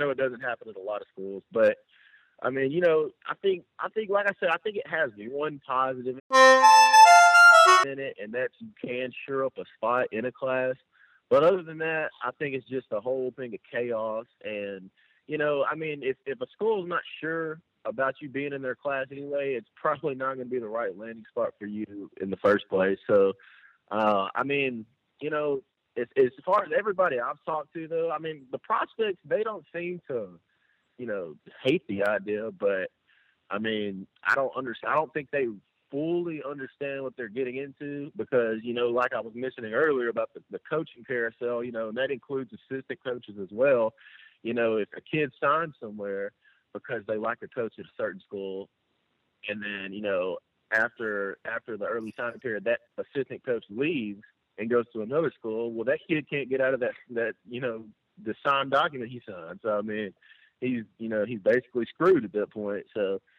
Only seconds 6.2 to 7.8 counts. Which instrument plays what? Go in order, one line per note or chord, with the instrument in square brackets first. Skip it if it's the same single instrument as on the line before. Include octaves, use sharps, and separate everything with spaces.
[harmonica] C4
A5
A5
F5
F6
E5
F#4